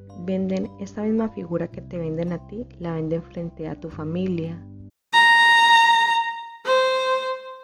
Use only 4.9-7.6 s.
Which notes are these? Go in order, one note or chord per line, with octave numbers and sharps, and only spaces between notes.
A#5
C5